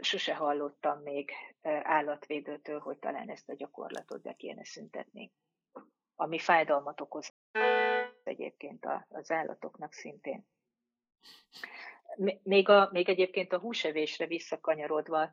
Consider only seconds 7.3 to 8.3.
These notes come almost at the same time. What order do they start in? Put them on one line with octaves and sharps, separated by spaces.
A3 B3 B4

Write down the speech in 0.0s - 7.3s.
sose hallottam még állatvédőtől, hogy talán ezt a gyakorlatot be kéne szüntetni. Ami fájdalmat okoz